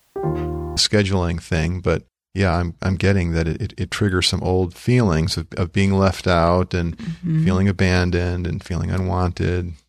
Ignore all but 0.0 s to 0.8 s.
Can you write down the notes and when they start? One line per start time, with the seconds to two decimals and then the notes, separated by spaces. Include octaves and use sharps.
0.16 G4
0.23 D#2 F4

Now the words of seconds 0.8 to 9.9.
scheduling thing, but yeah, I'm I'm getting that it, it, it triggers some old feelings of, of being left out and mm-hmm. feeling abandoned and feeling unwanted.